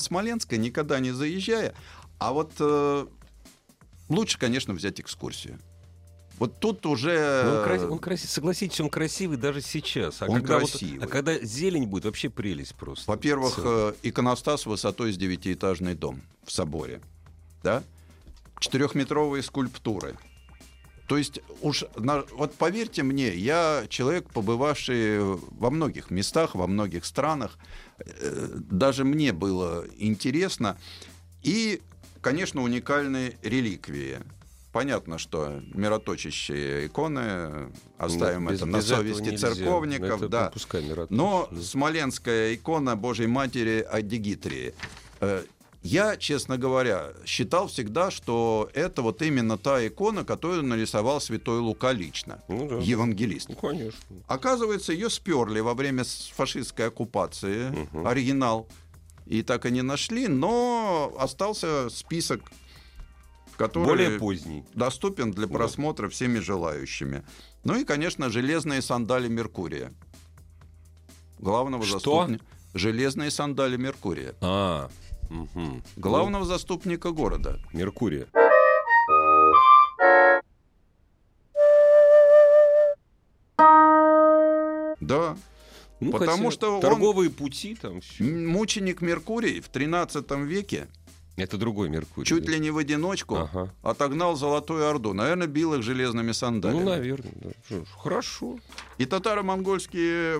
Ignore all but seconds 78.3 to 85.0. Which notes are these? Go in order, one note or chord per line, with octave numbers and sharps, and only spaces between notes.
A3 C4 D4 E4 G4 A#4
C5 D5 D#5
A#5
D#2 D#6
C6 D6
D4 F4 F#4 A4 A#4 C#5
D5
D#4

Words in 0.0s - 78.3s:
Смоленска, никогда не заезжая. А вот э, Лучше, конечно, взять экскурсию. Вот тут уже... Он, крас... он красивый, согласитесь, он красивый даже сейчас. А он когда красивый. Вот... А когда зелень будет, вообще прелесть просто. Во-первых, Все. Э, иконостас высотой с девятиэтажный дом в соборе. Да? Четырехметровые скульптуры. То есть уж, на, вот поверьте мне, я человек, побывавший во многих местах, во многих странах, э, даже мне было интересно. И Конечно, уникальные реликвии. Понятно, что мироточащие иконы, оставим без, это на совести церковников, да. Но смоленская икона Божьей Матери Адигитрии. Я, честно говоря, считал всегда, что это вот именно та икона, которую нарисовал святой Лука лично, ну, да. евангелист. Ну, конечно. Оказывается, ее сперли во время фашистской оккупации, угу. оригинал и так и не нашли, но остался список, который более поздний, доступен для просмотра да. всеми желающими. Ну и, конечно, железные сандали Меркурия. Главного Что? заступника. Железные сандали Меркурия. А, угу. Главного ну, заступника города. Меркурия.